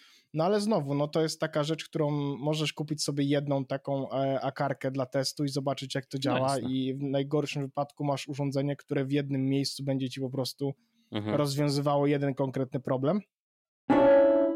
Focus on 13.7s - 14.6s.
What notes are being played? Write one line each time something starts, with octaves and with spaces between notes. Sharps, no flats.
C#4 D4 E4 F4 C#5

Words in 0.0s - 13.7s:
no ale znowu, no to jest taka rzecz, którą możesz kupić sobie jedną taką e, akarkę dla testu i zobaczyć jak to no działa no i w najgorszym wypadku masz urządzenie, które w jednym miejscu będzie ci po prostu mhm. rozwiązywało jeden konkretny problem.